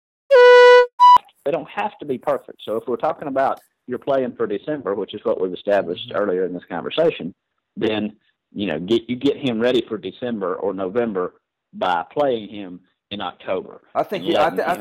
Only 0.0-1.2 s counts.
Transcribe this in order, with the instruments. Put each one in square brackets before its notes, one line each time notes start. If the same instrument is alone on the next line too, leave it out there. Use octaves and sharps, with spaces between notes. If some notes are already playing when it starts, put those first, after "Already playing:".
[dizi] C#5
B4
B5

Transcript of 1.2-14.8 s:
to, they don't have to be perfect. So if we're talking about you're playing for December, which is what we've established mm-hmm. earlier in this conversation, then you know get you get him ready for December or November by playing him in October. I think. Yeah, I, th- I,